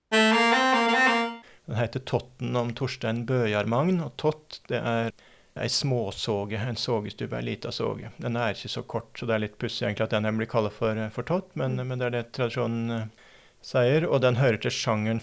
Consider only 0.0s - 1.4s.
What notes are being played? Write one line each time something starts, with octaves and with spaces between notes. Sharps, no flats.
A3
A#3
C4
A#3
A#3
C4
A#3